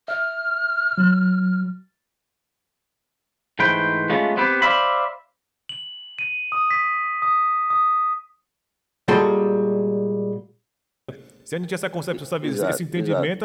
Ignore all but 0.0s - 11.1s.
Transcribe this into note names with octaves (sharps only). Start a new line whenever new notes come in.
E5 F6
F#3
G#2 E3 A3 B4 C5 G5
G#3 A3 B3 C#4 F4
B3 C4 G4 B4
C5 D5 E5 F5 B5
F#7
D#7
D#6
B6
D#6
D#6
A#2 G3 G#3 F#4 A4 C6